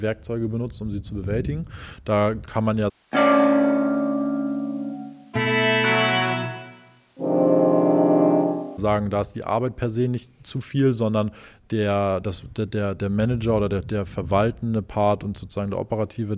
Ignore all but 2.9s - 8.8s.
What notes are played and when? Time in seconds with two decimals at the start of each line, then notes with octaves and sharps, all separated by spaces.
3.13 D2 C#4 D5
5.35 B2 A3 E4
5.85 F#3 F#4
7.20 C3 D#3 F3 G#3 C4 D4